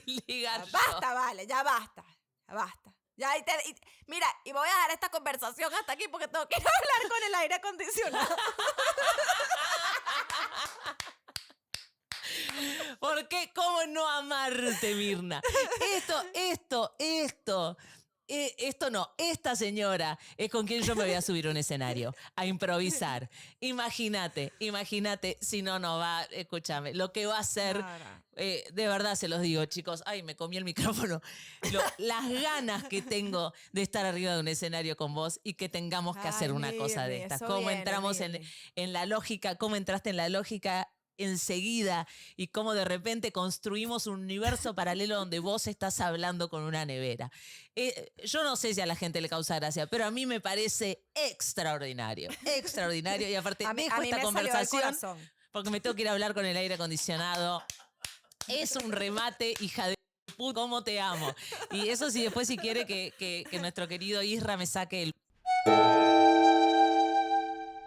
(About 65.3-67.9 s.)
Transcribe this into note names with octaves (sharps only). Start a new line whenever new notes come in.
F#5
E4 A4 D#5 G5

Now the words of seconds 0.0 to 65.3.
ligar. yo. Basta, vale, ya basta. Ya basta. Ya, y te- y- mira, y voy a dejar esta conversación hasta aquí porque tengo que ir a hablar con el aire acondicionado. ¿Por qué? ¿Cómo no amarte, Mirna? Esto, esto, esto. Eh, Esto no, esta señora es con quien yo me voy a subir a un escenario, a improvisar. Imagínate, imagínate, si no, no va, escúchame, lo que va a Claro. eh, de verdad se los digo, chicos, ay, me comí el micrófono, Lo- las ganas que tengo de estar arriba de un escenario con vos y que tengamos que hacer una cosa de estas. ¿Cómo entramos en, en la lógica, cómo entraste en la lógica enseguida y cómo de repente construimos un universo paralelo donde vos estás hablando con una nevera. Eh, yo no sé si a la gente le causa gracia, pero a mí me parece extraordinario, extraordinario y aparte A mí, dejo a mí esta me conversación porque me tengo que ir a hablar con el aire acondicionado. Es un remate, hija de puta, cómo te amo. Y eso sí, después si quiere que, que- que nuestro querido Isra me saque el